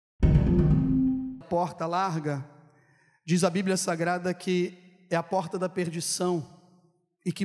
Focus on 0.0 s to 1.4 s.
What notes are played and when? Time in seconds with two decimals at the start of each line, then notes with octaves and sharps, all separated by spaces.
0.23 D#3
0.35 D3
0.47 F3
0.58 D#3
0.70 C4